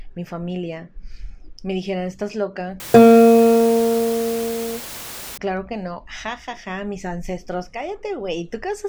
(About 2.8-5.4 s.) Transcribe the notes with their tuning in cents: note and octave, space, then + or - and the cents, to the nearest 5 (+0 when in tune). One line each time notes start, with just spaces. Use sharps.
A#3 -25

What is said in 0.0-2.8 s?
mi familia, me dijeran, ¿estás loca?